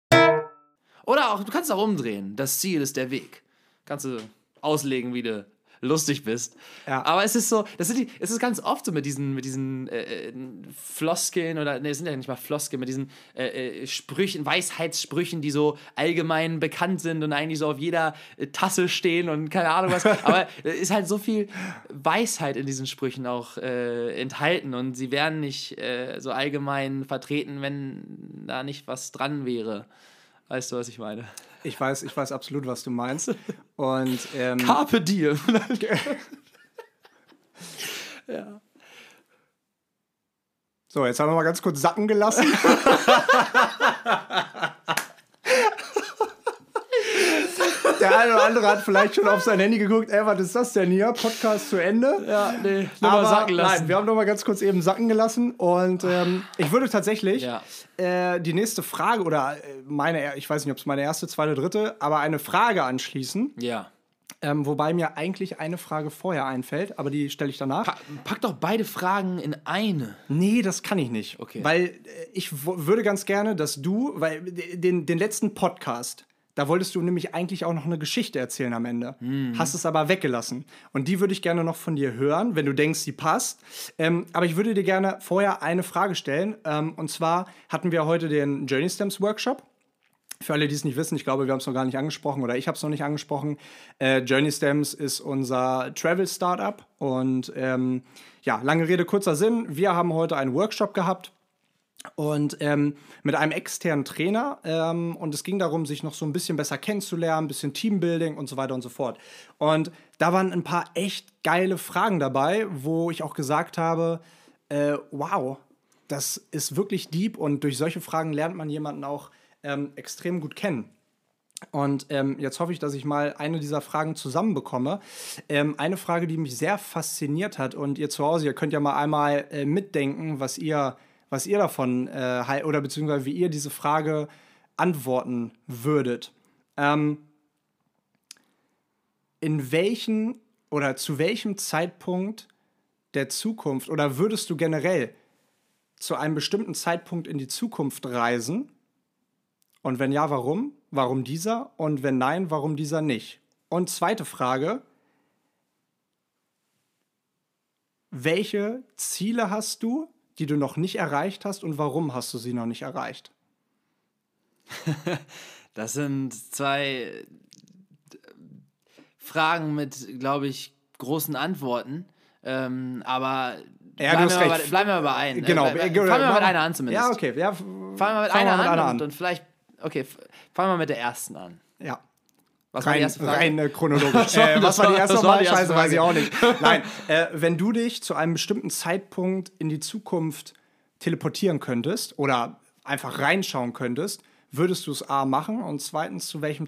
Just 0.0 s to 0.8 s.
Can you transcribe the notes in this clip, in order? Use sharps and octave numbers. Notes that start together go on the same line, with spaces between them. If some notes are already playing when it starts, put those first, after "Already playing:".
D#3 E4